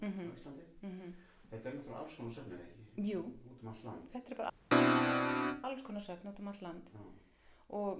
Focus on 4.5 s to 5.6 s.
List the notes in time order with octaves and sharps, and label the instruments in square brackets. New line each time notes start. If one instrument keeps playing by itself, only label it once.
[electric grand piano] B2 C4 D4 E4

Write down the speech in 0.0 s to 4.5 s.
Mhm. á Íslandi. Mm Þetta er náttúrulega alls konar söfnið ekki? Jú, um allt þetta er bara